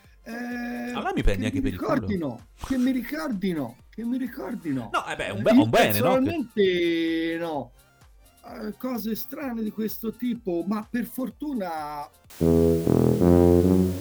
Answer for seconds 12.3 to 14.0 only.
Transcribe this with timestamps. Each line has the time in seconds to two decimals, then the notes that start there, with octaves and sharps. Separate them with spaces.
12.41 E2
12.85 E1
13.21 F2
13.63 F#2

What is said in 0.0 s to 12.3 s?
Eh, allora mi prendi anche per il culo. Che mi ricordino, che mi ricordino. No, eh beh, un, be- un bene, personalmente, no? no. Uh, cose strane di questo tipo, ma per fortuna